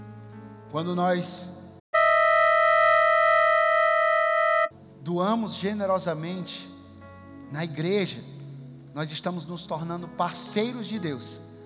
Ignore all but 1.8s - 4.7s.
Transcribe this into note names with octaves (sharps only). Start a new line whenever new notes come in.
D#5 E5